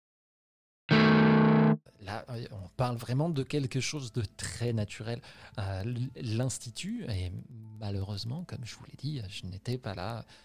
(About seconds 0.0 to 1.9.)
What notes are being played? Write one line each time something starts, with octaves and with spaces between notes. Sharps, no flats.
D#3 A3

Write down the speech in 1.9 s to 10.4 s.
là, euh, on parle vraiment de quelque chose de très naturel. Euh, L'Institut, et malheureusement, comme je vous l'ai dit, je n'étais pas là.